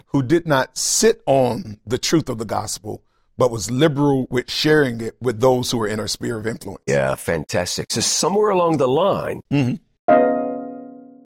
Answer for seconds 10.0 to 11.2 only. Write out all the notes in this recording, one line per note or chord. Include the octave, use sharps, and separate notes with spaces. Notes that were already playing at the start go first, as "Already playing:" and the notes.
B3 C#4 D#5 F5